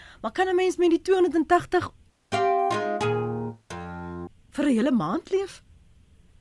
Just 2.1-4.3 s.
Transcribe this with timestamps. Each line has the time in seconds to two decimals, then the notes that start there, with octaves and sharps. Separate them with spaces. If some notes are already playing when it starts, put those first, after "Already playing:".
2.32 C4 G4 F5
2.71 G#3 D#4 F4
3.01 D#2 A#2 G#4
3.70 F2